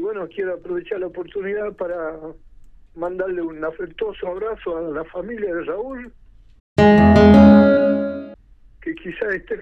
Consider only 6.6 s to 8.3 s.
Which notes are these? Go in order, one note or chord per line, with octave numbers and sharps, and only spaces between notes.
G#3
E2
G#3
C#4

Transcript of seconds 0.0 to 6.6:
bueno, quiero aprovechar la oportunidad para mandarle un afectuoso abrazo a la familia de Raúl,